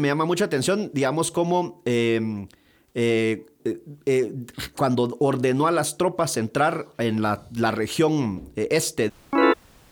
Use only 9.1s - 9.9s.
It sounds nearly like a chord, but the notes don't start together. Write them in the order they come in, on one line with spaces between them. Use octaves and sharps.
C#4 E4 B4 F4 A4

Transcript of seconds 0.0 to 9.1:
me llama mucha atención digamos como eh, eh, cuando ordenó a las tropas entrar en la, región este